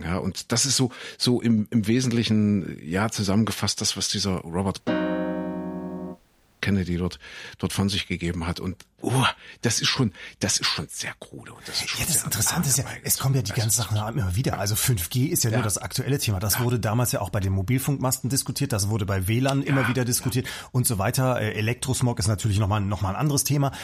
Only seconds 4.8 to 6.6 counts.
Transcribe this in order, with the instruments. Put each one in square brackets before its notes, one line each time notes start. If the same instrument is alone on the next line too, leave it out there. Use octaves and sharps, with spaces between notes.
[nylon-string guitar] F2 F#3 C4 D#4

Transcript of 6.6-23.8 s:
Kennedy dort, dort von sich gegeben hat. Und oh, das ist schon, das ist schon sehr krude. Und das ist schon ja, das Interessante ist ja, es kommen ja die ganzen Sachen immer wieder. Also 5G ist ja, ja. nur das aktuelle Thema. Das ja. wurde damals ja auch bei den Mobilfunkmasten diskutiert, das wurde bei WLAN ja. immer wieder diskutiert und so weiter. Äh, Elektrosmog ist natürlich nochmal noch mal ein anderes Thema.